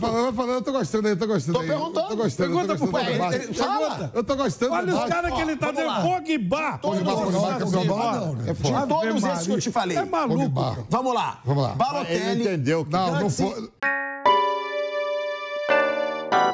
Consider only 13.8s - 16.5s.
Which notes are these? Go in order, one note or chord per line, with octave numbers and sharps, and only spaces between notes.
C#4 G6 A#6 D#7
G4 G#4 D5 B5 F#7
D#2 D4 C#5 A5
A1 B2 G3 F#5 B5